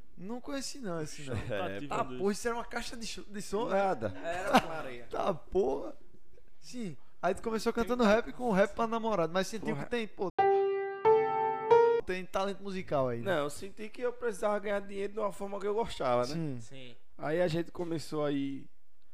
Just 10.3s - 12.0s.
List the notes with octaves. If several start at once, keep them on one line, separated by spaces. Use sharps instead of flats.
G4
A4
A#4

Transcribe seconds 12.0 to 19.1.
tem talento musical aí. né? Não, eu senti que eu precisava ganhar dinheiro de uma forma que eu gostava, né? Sim. Sim. Aí a gente começou aí.